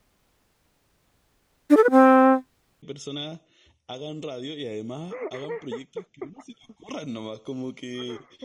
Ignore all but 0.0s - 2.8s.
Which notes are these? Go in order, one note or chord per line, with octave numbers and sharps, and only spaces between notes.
D4
A4
B4
C4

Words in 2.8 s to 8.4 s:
personas hagan radio y además hagan proyectos que no se le ocurran nomás, como que